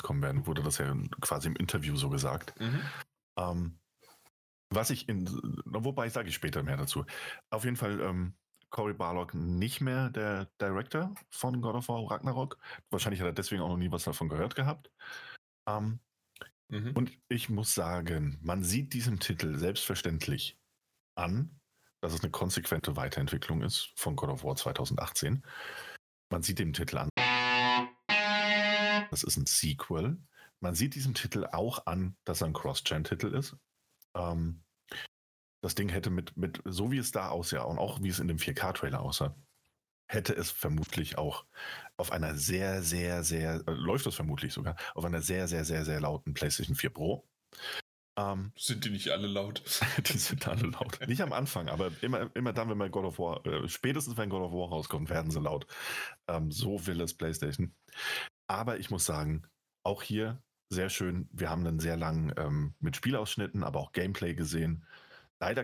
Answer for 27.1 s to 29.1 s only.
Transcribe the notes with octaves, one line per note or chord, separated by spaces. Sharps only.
B2 B3
G#3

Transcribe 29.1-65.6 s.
es ist ein Sequel. Man sieht diesem Titel auch an, dass er ein Cross-Gen-Titel ist. Ähm, das Ding hätte mit, mit, so wie es da aussah und auch wie es in dem 4K-Trailer aussah, hätte es vermutlich auch auf einer sehr, sehr, sehr, äh, läuft es vermutlich sogar, auf einer sehr, sehr, sehr, sehr lauten PlayStation 4 Pro. Ähm, Sind die nicht alle laut? die sind alle laut. Nicht am Anfang, aber immer, immer dann, wenn man God of War, äh, spätestens wenn God of War rauskommt, werden sie laut. Ähm, so will es PlayStation. Aber ich muss sagen, auch hier sehr schön. Wir haben einen sehr langen ähm, mit Spielausschnitten, aber auch Gameplay gesehen. Leider